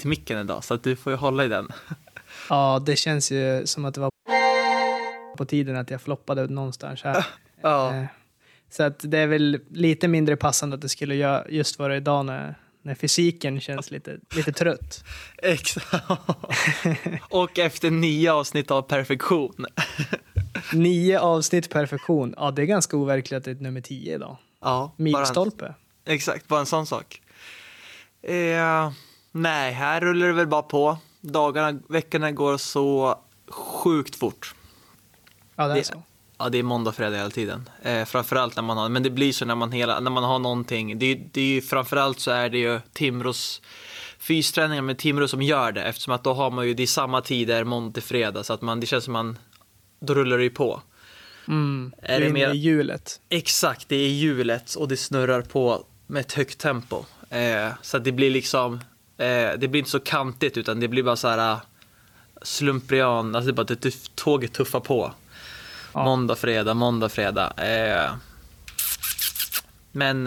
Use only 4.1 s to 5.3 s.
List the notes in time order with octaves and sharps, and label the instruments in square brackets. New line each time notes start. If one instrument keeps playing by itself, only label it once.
[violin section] A#3 C5 G5 A#5 C7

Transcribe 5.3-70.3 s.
på tiden att jag floppade någonstans här. Ja, Eh, Så att det är väl lite mindre passande att det skulle göra just vara idag när, när fysiken känns lite, lite trött. exakt. Och efter nio avsnitt av perfektion. Nio avsnitt perfektion. Ja, det är ganska overkligt att det är nummer tio idag. Ja, bara en, Milstolpe. exakt, bara en sån sak. Eh, nej, här rullar det väl bara på. Dagarna, veckorna går så sjukt fort. Ja, det är Det- så. Ja, det är måndag, fredag hela tiden. Eh, framförallt när man har, men det blir så när man, hela, när man har någonting. Det, det är ju, framförallt så är det ju Timrås fysträningar med Timrå som gör det eftersom att då har man ju, det är samma tider måndag till fredag så att man, det känns som man, då rullar det ju på. Mm. Är Är det mer- med hjulet? Exakt, det är hjulet och det snurrar på med ett högt tempo. Eh, så att det blir liksom, eh, det blir inte så kantigt utan det blir bara så här slumprian, alltså det bara det- tåget tuffar på. Ja. Måndag, fredag, måndag, fredag. Eh, men